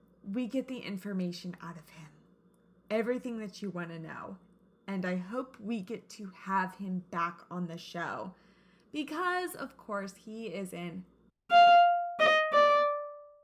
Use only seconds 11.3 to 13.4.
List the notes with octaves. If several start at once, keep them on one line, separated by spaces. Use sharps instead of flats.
F5
D#5
D5